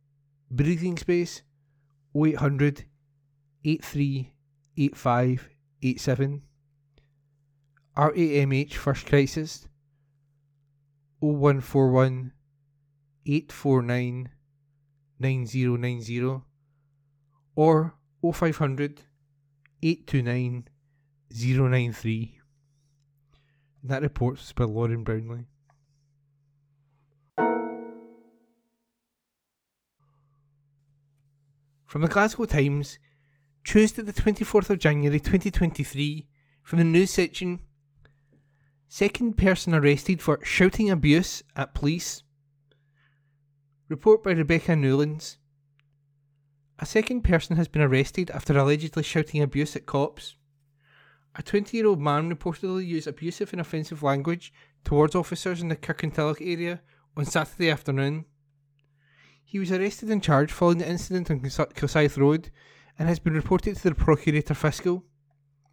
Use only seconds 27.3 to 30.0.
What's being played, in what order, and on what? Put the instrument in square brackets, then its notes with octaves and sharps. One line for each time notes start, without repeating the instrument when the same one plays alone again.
[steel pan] A#3 B3 E4 A4 A#4 F#5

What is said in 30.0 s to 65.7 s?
From the Glasgow Times, Tuesday the 24th of January 2023, from the news section Second person arrested for shouting abuse at police. Report by Rebecca Newlands. A second person has been arrested after allegedly shouting abuse at cops. A 20 year old man reportedly used abusive and offensive language towards officers in the Kirkintilloch area on Saturday afternoon. He was arrested and charged following the incident on Kilsyth Road and has been reported to the Procurator Fiscal.